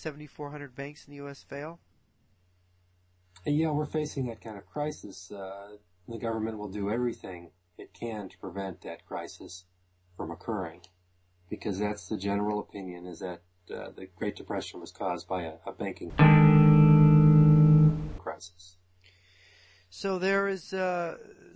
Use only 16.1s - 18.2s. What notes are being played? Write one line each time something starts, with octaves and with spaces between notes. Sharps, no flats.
D3 D#3 G#3 D4